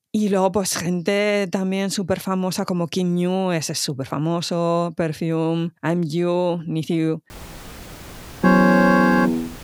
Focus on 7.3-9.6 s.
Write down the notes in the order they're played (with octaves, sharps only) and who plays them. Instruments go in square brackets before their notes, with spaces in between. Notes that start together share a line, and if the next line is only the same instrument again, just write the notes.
[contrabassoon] E2 [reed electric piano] F#3 [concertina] C#4 C5 C#5